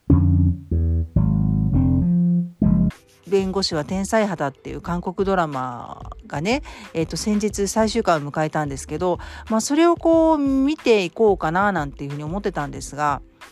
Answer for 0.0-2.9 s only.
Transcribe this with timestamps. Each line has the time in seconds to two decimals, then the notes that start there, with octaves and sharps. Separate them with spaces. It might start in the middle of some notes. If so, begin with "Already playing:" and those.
0.10 F2 D3 C#4
0.71 E2
1.16 G#1 F#3
1.72 F1 D3 C4
2.01 F3
2.62 F#1 F3 G#3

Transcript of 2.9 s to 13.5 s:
弁護士は天才肌っていう韓国ドラマがね、えー、と先日最終回を迎えたんですけど、まあ、それをこう見ていこうかななんていうふうに思ってたんですが、